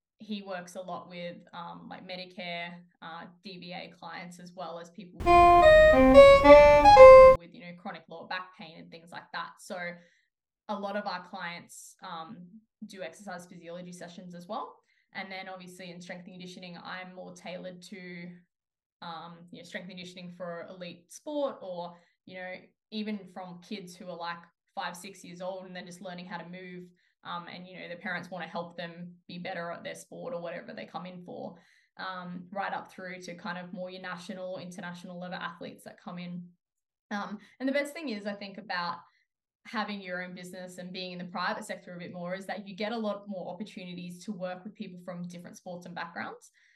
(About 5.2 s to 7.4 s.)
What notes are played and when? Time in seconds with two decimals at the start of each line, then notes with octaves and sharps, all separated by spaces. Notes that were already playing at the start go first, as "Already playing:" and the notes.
5.26 F4
5.62 D#5
5.92 C4
6.14 C#5
6.43 D4
6.84 G#5
6.96 C5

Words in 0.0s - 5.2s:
he works a lot with um, like Medicare, uh, DVA clients, as well as people